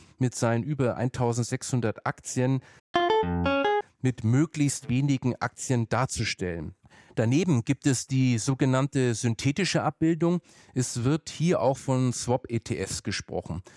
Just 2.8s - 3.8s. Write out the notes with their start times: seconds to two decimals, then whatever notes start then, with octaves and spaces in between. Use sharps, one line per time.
2.96 F4
3.10 A4
3.23 F2
3.46 C#4
3.65 G#4